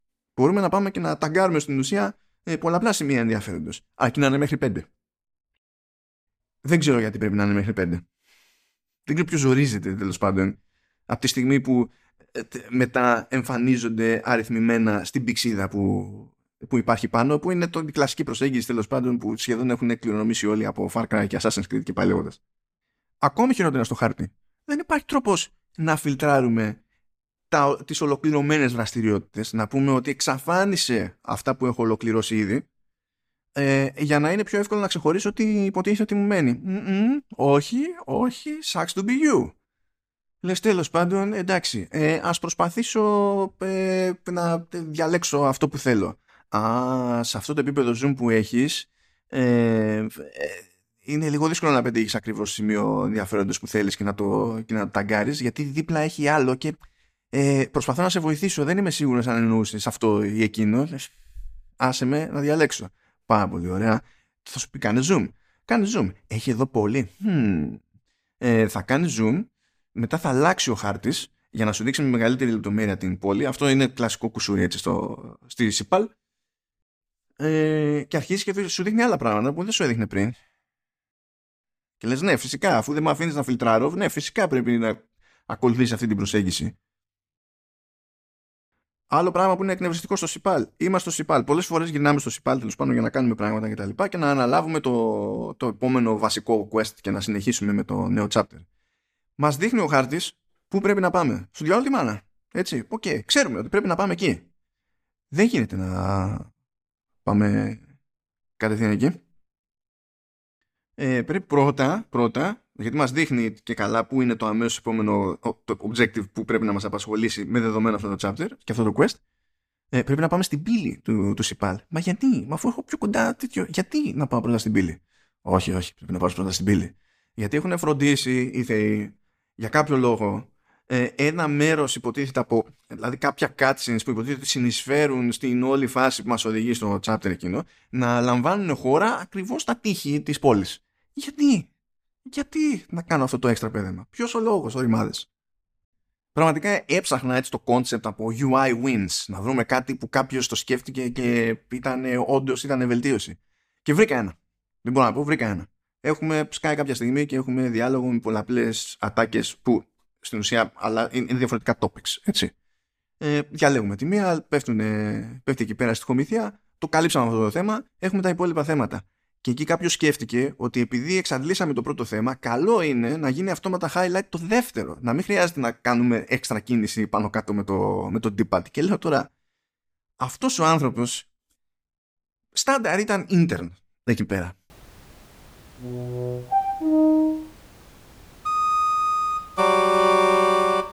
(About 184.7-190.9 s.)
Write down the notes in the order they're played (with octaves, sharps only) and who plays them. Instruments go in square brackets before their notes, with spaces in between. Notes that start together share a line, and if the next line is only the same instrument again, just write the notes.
[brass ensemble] B2
G5
D#4
[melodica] D#6
F#3 G3 F#4 D6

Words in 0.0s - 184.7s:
Μπορούμε να πάμε και να ταγκάρουμε στην ουσία ε, πολλαπλά σημεία ενδιαφέροντος. Αρκεί να είναι μέχρι πέντε. Δεν ξέρω γιατί πρέπει να είναι μέχρι πέντε. Δεν ξέρω ποιος ζορίζεται τέλος πάντων από τη στιγμή που μετά εμφανίζονται αριθμημένα στην πηξίδα που, που υπάρχει πάνω, που είναι το, η κλασική προσέγγιση τέλος πάντων που σχεδόν έχουν κληρονομήσει όλοι από Far Cry και Assassin's Creed και πάλι Ακόμη χειρότερα στο χάρτη. Δεν υπάρχει τρόπος να φιλτράρουμε τα, τις ολοκληρωμένες δραστηριότητες, να πούμε ότι εξαφάνισε αυτά που έχω ολοκληρώσει ήδη, ε, για να είναι πιο εύκολο να ξεχωρίσω ότι υποτίθεται ότι μου μένει. όχι, όχι, sucks to be you. Λες τέλος πάντων, εντάξει, ε, ας προσπαθήσω ε, να διαλέξω αυτό που θέλω. Α, σε αυτό το επίπεδο zoom που έχεις, ε, ε είναι λίγο δύσκολο να πετύχεις ακριβώς το σημείο ενδιαφέροντος που θέλεις και να το, και να το ταγκάρεις, γιατί δίπλα έχει άλλο και ε, προσπαθώ να σε βοηθήσω. Δεν είμαι σίγουρος αν εννοούσες αυτό ή εκείνο. Άσε με να διαλέξω. Πάρα πολύ ωραία. Θα σου πει κάνε zoom. Κάνε zoom. Έχει εδώ πολύ. Ε, θα κάνει zoom. Μετά θα αλλάξει ο χάρτης για να σου δείξει με μεγαλύτερη λεπτομέρεια την πόλη. Αυτό είναι κλασικό κουσούρι έτσι στο, στη ΣΥΠΑΛ. Ε, και αρχίζει και σου δείχνει άλλα πράγματα που δεν σου έδειχνε πριν. Και λες ναι φυσικά αφού δεν με αφήνεις να φιλτράρω ναι φυσικά πρέπει να ακολουθήσει αυτή την προσέγγιση. Άλλο πράγμα που είναι εκνευριστικό στο ΣΥΠΑΛ. Είμαστε στο ΣΥΠΑΛ. Πολλές φορές γυρνάμε στο ΣΥΠΑΛ τέλος πάντων για να κάνουμε πράγματα κτλ. Και, και, να αναλάβουμε το, το επόμενο βασικό quest και να συνεχίσουμε με το νέο chapter. Μας δείχνει ο χάρτης πού πρέπει να πάμε. Στο διάλογο τη μάνα. Έτσι. OK. Okay. Ξέρουμε ότι πρέπει να πάμε εκεί. Δεν γίνεται να πάμε κατευθείαν εκεί. Ε, πρέπει πρώτα, πρώτα γιατί μας δείχνει και καλά που είναι το αμέσως επόμενο το objective που πρέπει να μας απασχολήσει με δεδομένο αυτό το chapter και αυτό το quest ε, πρέπει να πάμε στην πύλη του, του Cipal. Μα γιατί, μα αφού έχω πιο κοντά τέτοιο, γιατί να πάω πρώτα στην πύλη; Όχι, όχι, πρέπει να πάω πρώτα στην πύλη. Γιατί έχουν φροντίσει οι θεοί για κάποιο λόγο ε, ένα μέρος υποτίθεται από, δηλαδή κάποια cutscenes που υποτίθεται ότι συνεισφέρουν στην όλη φάση που μας οδηγεί στο chapter εκείνο, να λαμβάνουν χώρα ακριβώς στα τείχη της πόλης. Γιατί, γιατί να κάνω αυτό το έξτρα πέδεμα; Ποιος ο λόγος, οριμάδε. Πραγματικά έψαχνα έτσι το concept από UI wins, να βρούμε κάτι που κάποιος το σκέφτηκε και ήταν όντως ήταν βελτίωση. Και βρήκα ένα. Δεν μπορώ να πω, βρήκα ένα. Έχουμε σκάει κάποια στιγμή και έχουμε διάλογο με πολλαπλές ατάκες που στην ουσία αλλά είναι διαφορετικά topics. Έτσι. Ε, διαλέγουμε τη μία, πέφτουν, πέφτει εκεί πέρα στη χομηθεία, το καλύψαμε αυτό το θέμα, έχουμε τα υπόλοιπα θέματα. Και εκεί κάποιος σκέφτηκε ότι επειδή εξαντλήσαμε το πρώτο θέμα, καλό είναι να γίνει αυτόματα highlight το δεύτερο. Να μην χρειάζεται να κάνουμε έξτρα κίνηση πάνω κάτω με το, με το D-pad. Και λέω τώρα, αυτός ο άνθρωπος στάνταρ ήταν intern εκεί πέρα.